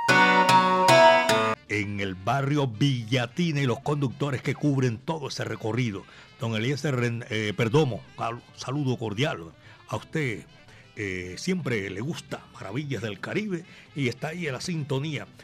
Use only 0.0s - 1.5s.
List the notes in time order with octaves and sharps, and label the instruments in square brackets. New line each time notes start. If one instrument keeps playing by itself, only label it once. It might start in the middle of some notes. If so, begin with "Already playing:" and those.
Already playing: [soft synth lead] A#5
[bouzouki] F#3 B3 D4
F#3
B3 E4
A2